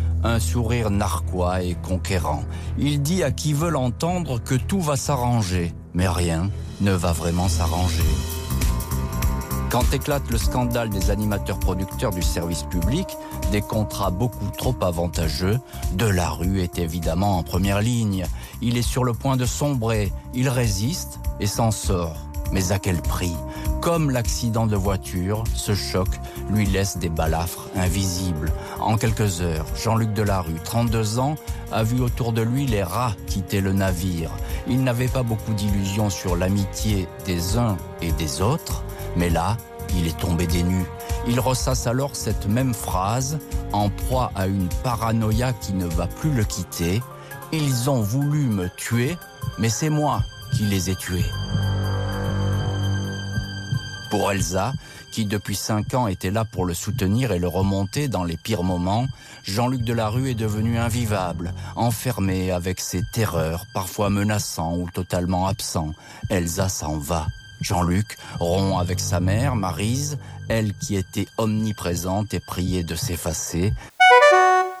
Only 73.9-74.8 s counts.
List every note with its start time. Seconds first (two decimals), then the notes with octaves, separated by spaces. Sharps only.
74.00 F#5
74.11 B4
74.21 D5
74.32 F#4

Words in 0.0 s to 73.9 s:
un sourire narquois et conquérant. Il dit à qui veut l'entendre que tout va s'arranger, mais rien ne va vraiment s'arranger. Quand éclate le scandale des animateurs producteurs du service public, des contrats beaucoup trop avantageux, Delarue est évidemment en première ligne. Il est sur le point de sombrer, il résiste et s'en sort. Mais à quel prix? Comme l'accident de voiture, ce choc lui laisse des balafres invisibles. En quelques heures, Jean-Luc Delarue, 32 ans, a vu autour de lui les rats quitter le navire. Il n'avait pas beaucoup d'illusions sur l'amitié des uns et des autres. Mais là, il est tombé des nues. Il ressasse alors cette même phrase, en proie à une paranoïa qui ne va plus le quitter. Ils ont voulu me tuer, mais c'est moi qui les ai tués. Pour Elsa, qui depuis cinq ans était là pour le soutenir et le remonter dans les pires moments, Jean-Luc Delarue est devenu invivable, enfermé avec ses terreurs, parfois menaçants ou totalement absents. Elsa s'en va. Jean-Luc rompt avec sa mère, Marise, elle qui était omniprésente et priée de s'effacer.